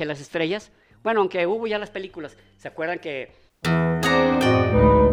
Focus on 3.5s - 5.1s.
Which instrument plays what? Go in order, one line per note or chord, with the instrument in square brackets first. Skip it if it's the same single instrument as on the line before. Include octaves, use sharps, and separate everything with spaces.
[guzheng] E2 [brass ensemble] E3
[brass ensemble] C4 [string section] D4 C5 D5 [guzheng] G#4 F#5 A#5
[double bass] F#2 A2 [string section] F#4 D#5 [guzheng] D5 G5
[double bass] A1 D2 [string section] A2 G#3 D#4 [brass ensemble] B4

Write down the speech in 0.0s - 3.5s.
a las Estrellas, bueno, aunque hubo ya las películas, ¿se acuerdan que